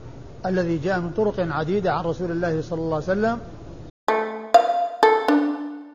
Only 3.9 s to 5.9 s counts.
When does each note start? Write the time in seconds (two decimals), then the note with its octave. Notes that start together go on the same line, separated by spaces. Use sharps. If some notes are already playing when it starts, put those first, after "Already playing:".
4.08 A3
4.54 F5
5.03 A4
5.28 D4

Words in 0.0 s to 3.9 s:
الذي جاء من طرق عديدة عن رسول الله صلى الله عليه وسلم